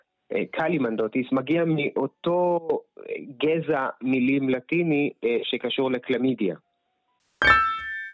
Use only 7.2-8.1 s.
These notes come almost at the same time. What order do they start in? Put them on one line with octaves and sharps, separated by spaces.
G6 C#7 A6 E6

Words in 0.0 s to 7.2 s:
אה, Chlamydotis, מגיע מאותו גזע מילים לטיני אה, שקשור לקלמידיה.